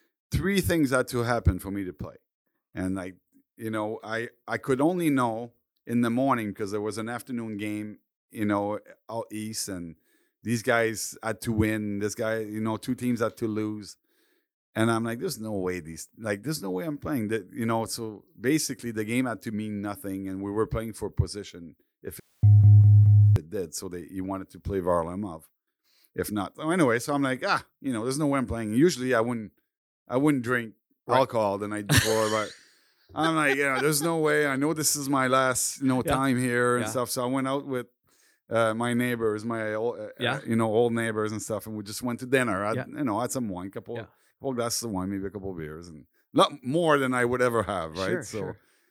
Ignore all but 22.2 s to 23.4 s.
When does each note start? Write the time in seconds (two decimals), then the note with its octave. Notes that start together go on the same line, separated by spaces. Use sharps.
22.43 G#2
22.63 G#2
22.84 G#2
23.06 G#2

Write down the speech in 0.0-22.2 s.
three things had to happen for me to play, and I, you know, I I could only know in the morning because there was an afternoon game, you know, out east, and these guys had to win. This guy, you know, two teams had to lose. And I'm like, there's no way these like there's no way I'm playing that, you know. So basically the game had to mean nothing and we were playing for position if